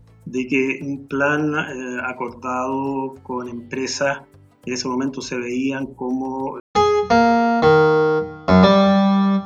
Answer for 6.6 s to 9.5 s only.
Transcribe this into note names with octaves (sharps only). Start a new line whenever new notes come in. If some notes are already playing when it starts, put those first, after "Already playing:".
G#4
A#3
D#3
F#2
G3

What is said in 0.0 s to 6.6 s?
de que un plan eh, acordado con empresas en ese momento se veían como,